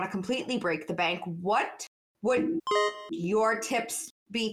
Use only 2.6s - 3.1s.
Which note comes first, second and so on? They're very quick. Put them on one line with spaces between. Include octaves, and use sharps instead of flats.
C6 G#4 D#5